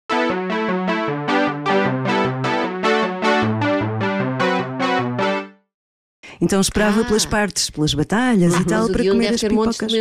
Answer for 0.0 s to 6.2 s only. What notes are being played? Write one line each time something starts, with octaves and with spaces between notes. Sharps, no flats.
B3 E4 A4
F#3
A3 E4
F#3
A3 E4
D3
G3 B3 D4 G4
D3
G3 B3 D4 G4
C3
G3 B3 E4 A4
C3
G3 B3 E4 A4
F#3
A3 D4 F#4 A4
F#3
A3 D4 F#4 A4
A2
G3 D4
A2
G3 D4
C3
F#3 C4 F#4 B4
C3
F#3 C4 F#4 B4
B2
G3 D4 A4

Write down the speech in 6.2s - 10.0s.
então esperava Ah. pelas partes, pelas batalhas e tal, para comer deve as pipocas.